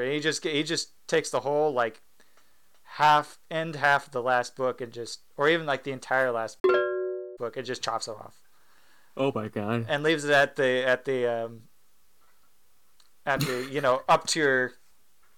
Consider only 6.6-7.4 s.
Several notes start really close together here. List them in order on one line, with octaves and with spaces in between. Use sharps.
F#4 B4 D5